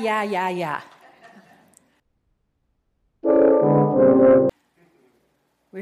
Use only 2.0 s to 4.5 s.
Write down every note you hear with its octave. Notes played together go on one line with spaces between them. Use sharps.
C#4 E4 G#4 A4 C5 D5
D3 G#3 B3
A#2 C#3 G3 C4 C5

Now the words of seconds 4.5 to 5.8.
We're